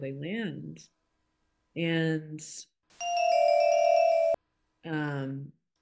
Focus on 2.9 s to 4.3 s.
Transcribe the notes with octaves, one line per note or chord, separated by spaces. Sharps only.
F5
E5
D5
D5
E5
F5
E5
E5
D5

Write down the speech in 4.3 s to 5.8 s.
um,